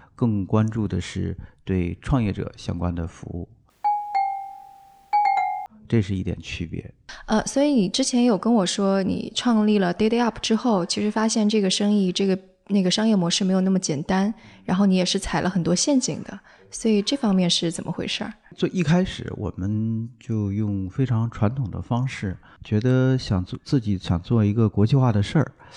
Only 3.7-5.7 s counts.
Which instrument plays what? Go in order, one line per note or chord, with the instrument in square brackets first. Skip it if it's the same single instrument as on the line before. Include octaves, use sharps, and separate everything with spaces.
[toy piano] G#5
G5
G#5
G5
F#5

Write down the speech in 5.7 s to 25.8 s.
这是一点区别，呃，所以你之前有跟我说，你创立了 Day Day Up 之后，其实发现这个生意，这个 那个商业模式没有那么简单，然后你也是踩了很多陷阱的，所以这方面是怎么回事儿？最一开始，我们就用非常传统的方式，觉得想做自己想做一个国际化的事儿，